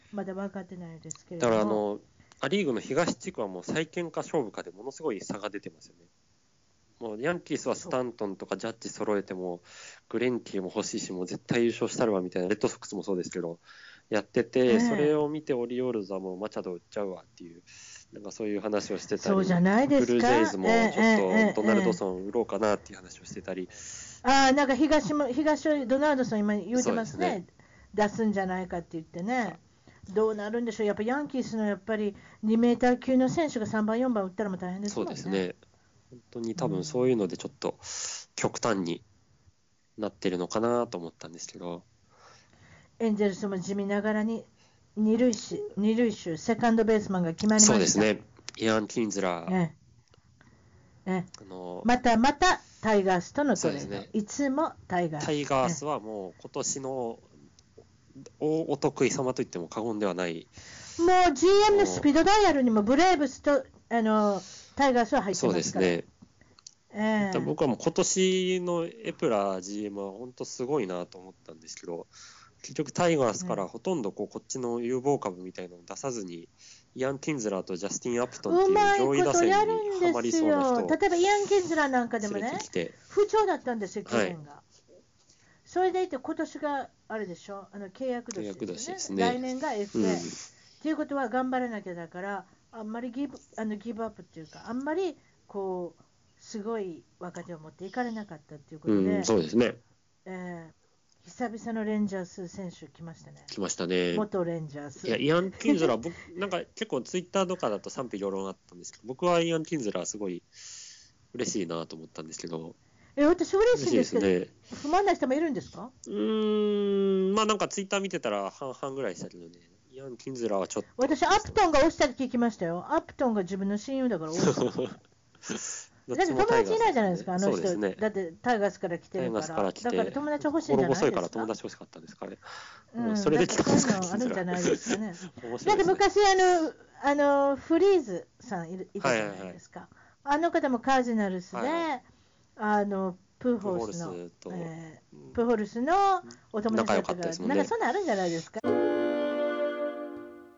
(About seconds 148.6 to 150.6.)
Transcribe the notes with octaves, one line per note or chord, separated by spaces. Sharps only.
B3 D4 F4 G#4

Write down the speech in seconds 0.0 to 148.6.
まだ分かってないですけれども。だからあのア・リーグの東地区はもう再建か勝負かでものすごい差が出てますよね。もうヤンキースはスタントンとかジャッジ揃えても、グレンティーも欲しいし、もう絶対優勝したるわみたいな、レッドソックスもそうですけど、やってて、それを見てオリオールズはもうマチャド売っちゃうわっていう、なんかそういう話をしてたり、そうじゃないですか？ブルージェイズもちょっとドナルドソン売ろうかなっていう話をしてたり。ああ、なんか東も東ドナルドソン、今言うてますね、ね出すんじゃないかって言ってね。どうなるんでしょう、やっぱヤンキースのやっぱり2メーター級の選手が3番、4番打ったらも大変ですもんね。そうですね本当に多分そういうのでちょっと極端になってるのかなと思ったんですけど。エンゼルスも地味ながらに二塁手、二塁手、セカンドベースマンが決まりました。そうですね。イアン・キンズラー。ええあのまたまたタイガースとのトレード、ね、いつもタイガース。タイガースはもう今年のおお得意様と言っても過言ではない。もう GM のスピードダイヤルにもブレーブスとあの タイガースは入ってます。そうですね。えー、僕はもう今年のエプラ GM は本当すごいなと思ったんですけど、結局タイガースからほとんどこうこっちの有望株みたいなのを出さずに、イアン・キンズラーとジャスティン・アプトンっていう上位打線にはまりそうな人例えばイアン・キンズラーなんかでもね、不調だったんですよ、去年が。はいそれでいて、今年があれでしょ、あの契約年ですね。ね。来年が FA、うん。っていうことは頑張らなきゃだから、あんまりギブあのギブアップっていうか、あんまりこう、すごい若手を持っていかれなかったっていうことで、うん、そうですね。えー、久々のレンジャース選手来ましたね。来ましたね。元レンジャース。いや、イアン・キンズラー、僕、 なんか結構ツイッターとかだと賛否両論あったんですけど、僕はイアン・キンズラーすごい嬉しいなと思ったんですけど、え、私嬉しいんですけど、ね、不満な人もいるんですか？うーん、まあなんかツイッター見てたら半々ぐらいしたけどね。イアン・キンズラはちょっと。私、アプトンが押したって聞きましたよ。アプトンが自分の親友だから押した。だって友達いないじゃないですか、あの人。ね、だってタイガースから来てるから。からだから友達欲しいんじゃないですか。から友達欲しかったんですかね。うん、それで来たんですか、あるんじゃないですかね。だって昔あの、あの、フリーズさんいたじゃないですか。はいはいはい、あの方もカージナルスで、はいはい、あの、プーホルスの、えー、プーホルスのお友達だったから、ね、なんかそんなあるんじゃないですか？